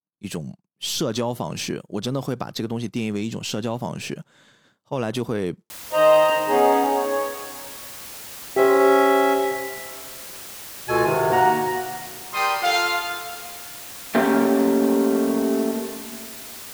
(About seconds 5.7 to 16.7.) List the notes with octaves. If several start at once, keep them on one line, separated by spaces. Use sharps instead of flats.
D#3 C5 D#5 A#5
B3 C#4 D#4 G#4
C#5
C#4 G4 C5 E5
C#2 B2 F4 F#4 A4 G#5
G#2 C3 D#3
A#3 F#4 F#5 A#5
G3 A#4 G5 C6 D#6
F4 A4 F5
A3 A#3 C#4 G4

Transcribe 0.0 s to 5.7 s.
一种社交方式。我真的会把这个东西定义为一种社交方式。后来就会。